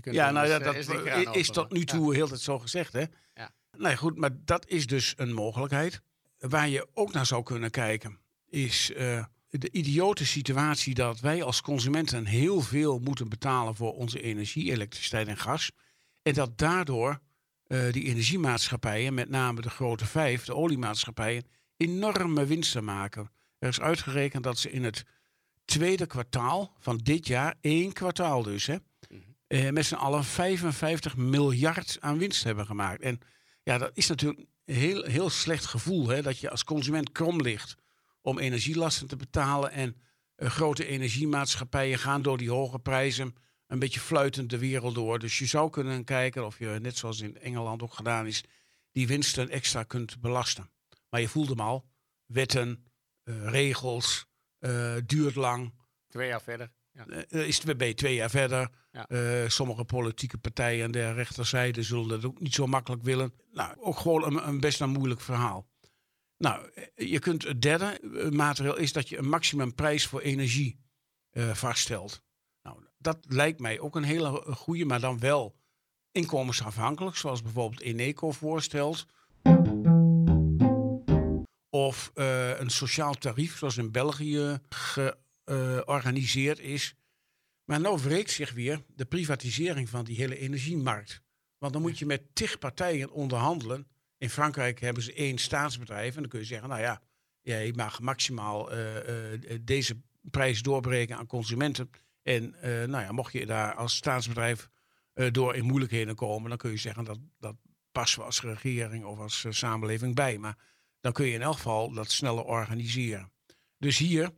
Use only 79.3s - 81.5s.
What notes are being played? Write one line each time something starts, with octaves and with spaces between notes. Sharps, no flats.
E3 F3 G#3 C4
G#2
E3
D#2
A2 B3 C4
G#1 D#2 D#3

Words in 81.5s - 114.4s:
Of eh, een sociaal tarief, zoals in België georganiseerd is. Maar nou wreekt zich weer de privatisering van die hele energiemarkt. Want dan moet je met tig partijen onderhandelen. In Frankrijk hebben ze één staatsbedrijf. En dan kun je zeggen, nou ja, jij mag maximaal eh, eh, deze prijs doorbreken aan consumenten. En eh, nou ja, mocht je daar als staatsbedrijf eh, door in moeilijkheden komen, dan kun je zeggen dat dat passen we als regering of als eh, samenleving bij. Maar dan kun je in elk geval dat sneller organiseren. Dus hier